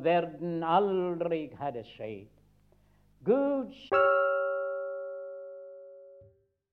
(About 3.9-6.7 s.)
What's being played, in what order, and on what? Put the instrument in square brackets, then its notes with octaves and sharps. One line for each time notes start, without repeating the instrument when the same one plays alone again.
[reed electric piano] G4 C#5 E6 F6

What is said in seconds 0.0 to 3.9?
verden aldri hadde sett. Guds